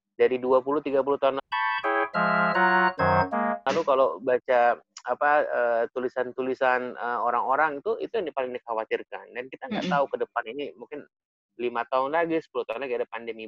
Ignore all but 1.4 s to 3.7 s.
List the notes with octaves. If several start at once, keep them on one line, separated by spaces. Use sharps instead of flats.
A5 B5 C#6 G6
E4 G#4 C#5 G5
F3 G#3 E5 F6
F#3 F4 C#5 A#5 F#6
F#2 D#3 F#3 C5 G#6
G#3 A#3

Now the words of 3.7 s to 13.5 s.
lalu kalau baca apa uh, tulisan-tulisan uh, orang-orang itu itu yang paling dikhawatirkan. Dan kita nggak tahu ke depan ini mungkin lima tahun lagi 10 tahun lagi ada pandemi